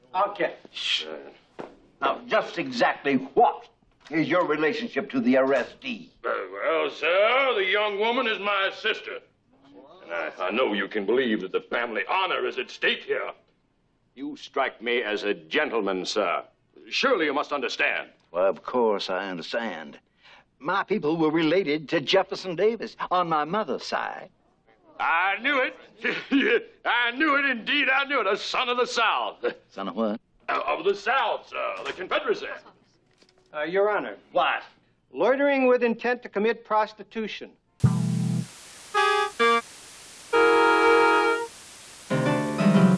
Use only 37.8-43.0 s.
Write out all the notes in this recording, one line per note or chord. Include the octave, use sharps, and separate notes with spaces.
B2 E3 G3 A3
G4 G#4
A#3
E4 F#4 G#4 A#4
D2 C3 D#3
D4 F#4 D5 A5
D#3 F3 G3 G#3 E5 D#6
C#3 E3 F#3 E4 F4 G4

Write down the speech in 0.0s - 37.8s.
Okay. Uh, Now, just exactly what is your relationship to the arrestee? Well, sir, the young woman is my sister. And I, I know you can believe that the family honor is at stake here. You strike me as a gentleman, sir. Surely you must understand. Well, of course, I understand. My people were related to Jefferson Davis on my mother's side. I knew it. I knew it indeed. I knew it. A son of the South. Son of what? Uh, Of the South, sir. The Confederacy. Uh, Your Honor, What? loitering with intent to commit prostitution.